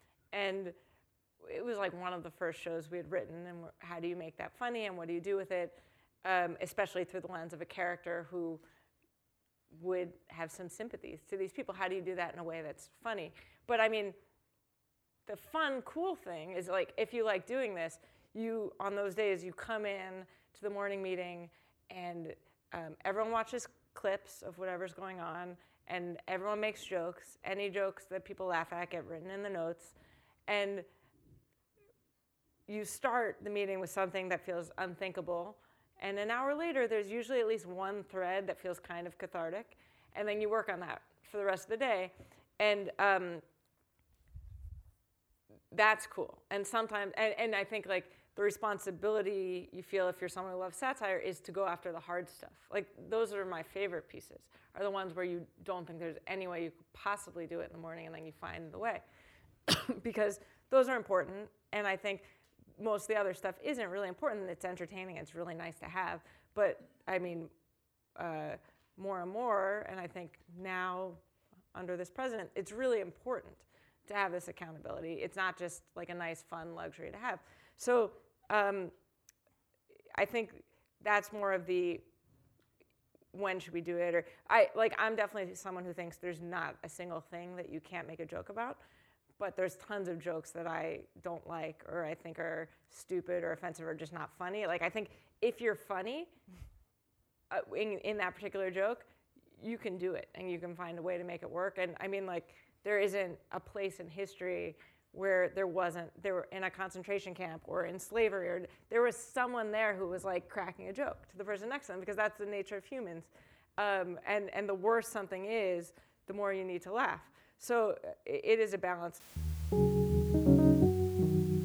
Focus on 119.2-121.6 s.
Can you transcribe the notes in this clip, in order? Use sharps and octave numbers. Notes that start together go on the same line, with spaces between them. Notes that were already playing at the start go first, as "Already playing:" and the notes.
D#2
C#3 F#3 G#4
D#2
D#4
C#3 F#3 C#4
D#4
F#2 F#4
D#3 F#3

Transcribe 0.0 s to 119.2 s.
and it was like one of the first shows we had written. And how do you make that funny, and what do you do with it, um, especially through the lens of a character who would have some sympathies to these people. How do you do that in a way that's funny? But I mean, the fun, cool thing is like if you like doing this, you on those days you come in to the morning meeting and um, everyone watches clips of whatever's going on and everyone makes jokes. Any jokes that people laugh at get written in the notes, and you start the meeting with something that feels unthinkable and an hour later, there's usually at least one thread that feels kind of cathartic. And then you work on that for the rest of the day. And um, that's cool. And sometimes, and, and I think like the responsibility you feel if you're someone who loves satire is to go after the hard stuff. Like those are my favorite pieces, are the ones where you don't think there's any way you could possibly do it in the morning and then you find the way. because those are important. And I think most of the other stuff isn't really important. It's entertaining. It's really nice to have. But I mean, uh, more and more, and I think now under this president, it's really important to have this accountability. It's not just like a nice, fun luxury to have. So um, I think that's more of the when should we do it or I like I'm definitely someone who thinks there's not a single thing that you can't make a joke about but there's tons of jokes that I don't like or I think are stupid or offensive or just not funny. Like I think if you're funny uh, in, in that particular joke, you can do it and you can find a way to make it work. And I mean, like there isn't a place in history where there wasn't there were in a concentration camp or in slavery or there was someone there who was like cracking a joke to the person next to them because that's the nature of humans. Um, and and the worse something is, the more you need to laugh. So it is a balance